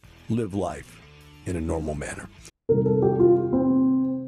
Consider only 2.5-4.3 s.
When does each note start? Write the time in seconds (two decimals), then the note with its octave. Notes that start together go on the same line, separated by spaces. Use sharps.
2.69 C3 D#3 G3 A#4
2.86 A4
3.02 G4
3.19 F4
3.53 C4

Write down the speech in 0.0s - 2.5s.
live life in a normal manner.